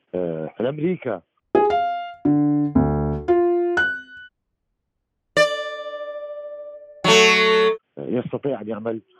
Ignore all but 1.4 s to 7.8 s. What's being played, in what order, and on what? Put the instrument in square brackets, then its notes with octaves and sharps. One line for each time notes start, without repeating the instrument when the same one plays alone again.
[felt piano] G#4
F5
D3
D2
F4
F#6
[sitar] D5
F#3 A3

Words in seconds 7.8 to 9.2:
آه، يستطيع أن يعمل